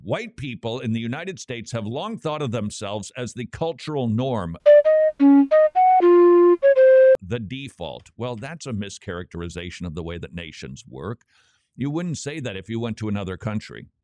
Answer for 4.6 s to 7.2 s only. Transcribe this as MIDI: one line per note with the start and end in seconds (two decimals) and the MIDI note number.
4.66 4.79 74
4.85 5.08 75
5.20 5.40 61
5.51 5.66 75
5.75 5.99 78
6.01 6.53 65
6.63 6.72 73
6.76 7.13 72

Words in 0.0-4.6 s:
White people in the United States have long thought of themselves as the cultural norm,